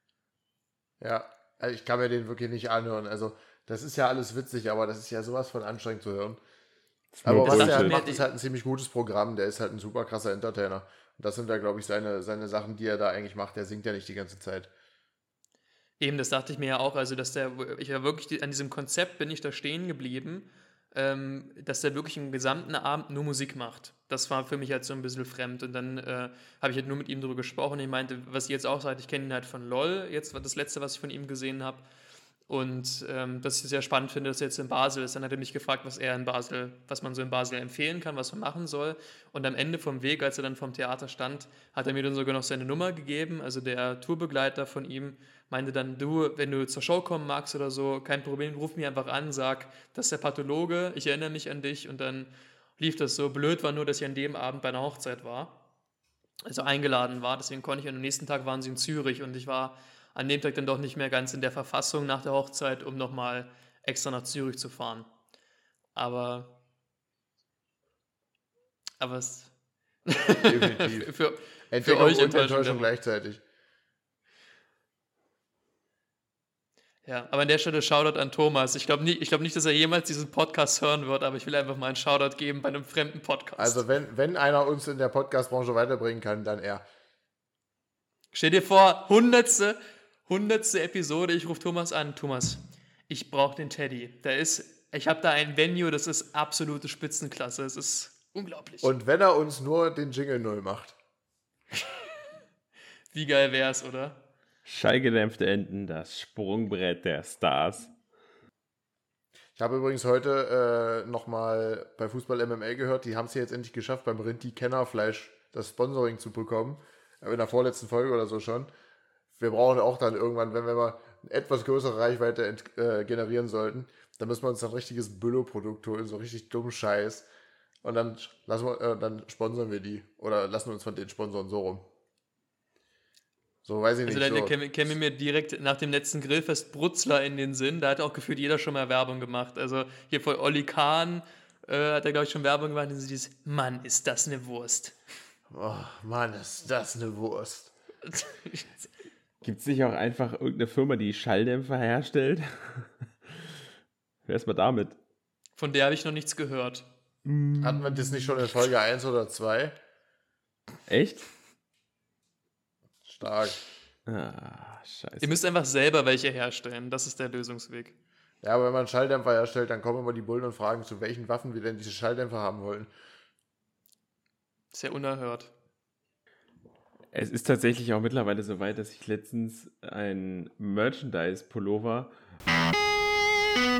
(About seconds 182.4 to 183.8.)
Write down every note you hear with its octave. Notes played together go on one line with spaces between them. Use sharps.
E2
G#4
B3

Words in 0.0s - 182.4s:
Ja, also ich kann mir den wirklich nicht anhören. Also das ist ja alles witzig, aber das ist ja sowas von anstrengend zu hören. Aber was er halt macht, ist halt ein ziemlich gutes Programm. Der ist halt ein super krasser Entertainer. Und das sind da, glaube ich, seine, seine Sachen, die er da eigentlich macht. Der singt ja nicht die ganze Zeit. Eben, das dachte ich mir ja auch. Also, dass der, ich war wirklich, an diesem Konzept bin ich da stehen geblieben, ähm, dass der wirklich einen gesamten Abend nur Musik macht. Das war für mich halt so ein bisschen fremd. Und dann äh, habe ich halt nur mit ihm darüber gesprochen. Ich meinte, was ich jetzt auch sage, ich kenne ihn halt von LOL. Jetzt war das letzte, was ich von ihm gesehen habe. Und ähm, das ich sehr spannend finde, dass er jetzt in Basel ist. Dann hat er mich gefragt, was er in Basel, was man so in Basel empfehlen kann, was man machen soll. Und am Ende vom Weg, als er dann vom Theater stand, hat er mir dann sogar noch seine Nummer gegeben. Also der Tourbegleiter von ihm meinte dann, du, wenn du zur Show kommen magst oder so, kein Problem, ruf mich einfach an, sag, das ist der Pathologe, ich erinnere mich an dich. Und dann lief das so. Blöd war nur, dass ich an dem Abend bei einer Hochzeit war. Also eingeladen war. Deswegen konnte ich. Und am nächsten Tag waren sie in Zürich und ich war an dem Tag dann doch nicht mehr ganz in der Verfassung nach der Hochzeit, um nochmal extra nach Zürich zu fahren. Aber, aber es Definitiv. für, für, für euch und Enttäuschung gleichzeitig. Ja, aber an der Stelle Shoutout an Thomas. Ich glaube nicht, glaub nicht, dass er jemals diesen Podcast hören wird, aber ich will einfach mal einen Shoutout geben bei einem fremden Podcast. Also wenn, wenn einer uns in der Podcast-Branche weiterbringen kann, dann er. Stell dir vor, hundertste hundertste Episode, ich rufe Thomas an. Thomas, Ich brauche den Teddy. Der ist, ich habe da ein Venue, das ist absolute Spitzenklasse. Es ist unglaublich. Und wenn er uns nur den Jingle null macht. Wie geil wär's, oder? Schallgedämpfte Enden, das Sprungbrett der Stars. Ich habe übrigens heute äh, nochmal bei Fußball MML gehört, die haben es ja jetzt endlich geschafft, beim Rinti Kennerfleisch das Sponsoring zu bekommen. In der vorletzten Folge oder so schon. Wir brauchen auch dann irgendwann, wenn wir mal eine etwas größere Reichweite äh, generieren sollten, dann müssen wir uns ein richtiges Billo-Produkt holen, so richtig dumm Scheiß. Und dann lassen wir, äh, dann sponsern wir die. Oder lassen wir uns von den Sponsoren so rum. So weiß ich also nicht. Also so. da käme mir direkt nach dem letzten Grillfest Brutzler in den Sinn. Da hat auch gefühlt jeder schon mal Werbung gemacht. Also hier vor Olli Kahn äh, hat er, glaube ich, schon Werbung gemacht. Und so dieses, Mann, ist das eine Wurst. Oh, Mann, ist das eine Wurst. Gibt es nicht auch einfach irgendeine Firma, die Schalldämpfer herstellt? Wer ist mal damit? Von der habe ich noch nichts gehört. Hatten wir das nicht schon in Folge 1 oder 2? Echt? Stark. Ah, scheiße. Ihr müsst einfach selber welche herstellen. Das ist der Lösungsweg. Ja, aber wenn man Schalldämpfer herstellt, dann kommen immer die Bullen und fragen, zu welchen Waffen wir denn diese Schalldämpfer haben wollen. Sehr unerhört. Es ist tatsächlich auch mittlerweile so weit, dass ich letztens ein Merchandise-Pullover